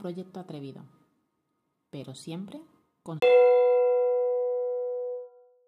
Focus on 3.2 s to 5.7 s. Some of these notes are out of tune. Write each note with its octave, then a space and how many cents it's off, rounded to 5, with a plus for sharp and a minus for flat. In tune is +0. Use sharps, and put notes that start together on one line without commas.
B4 +0 F#5 +0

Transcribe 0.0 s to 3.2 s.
proyecto atrevido, pero siempre con